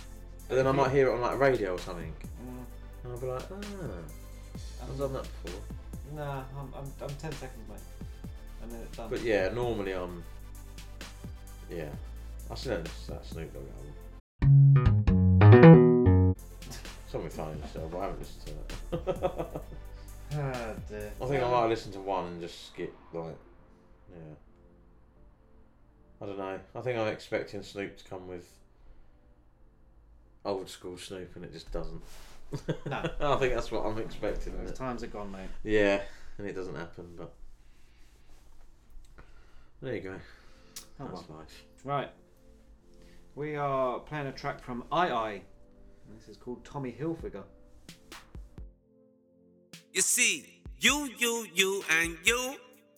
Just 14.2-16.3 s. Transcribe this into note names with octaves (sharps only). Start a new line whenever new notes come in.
C#3
B2
G#2
F#2
G#2
B2
E3
B2
F#2